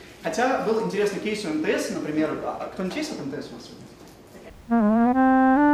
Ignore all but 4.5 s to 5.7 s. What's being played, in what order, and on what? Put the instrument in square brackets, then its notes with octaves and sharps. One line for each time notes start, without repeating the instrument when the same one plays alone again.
[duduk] A#3
G#3
A3
A#3
B3
C4
D4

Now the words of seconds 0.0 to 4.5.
Хотя был интересный кейс у МТС, например. А кто-нибудь есть от МТС у вас сегодня?